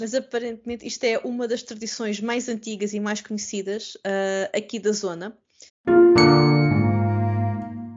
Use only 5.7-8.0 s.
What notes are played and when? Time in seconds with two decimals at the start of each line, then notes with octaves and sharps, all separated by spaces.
5.87 A#3 F4
6.16 A#2 D3 C#7
6.71 G#2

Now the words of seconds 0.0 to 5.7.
mas aparentemente isto é uma das tradições mais antigas e mais conhecidas ah, aqui da zona